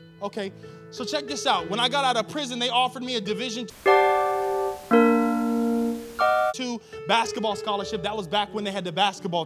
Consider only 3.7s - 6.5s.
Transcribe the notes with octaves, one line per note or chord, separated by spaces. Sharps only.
G4 C5 D5 F#5 A5 D6
A#3 D4 A#4
D#5 F#5 D6 F6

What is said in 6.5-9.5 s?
II basketball scholarship. That was back when they had the basketball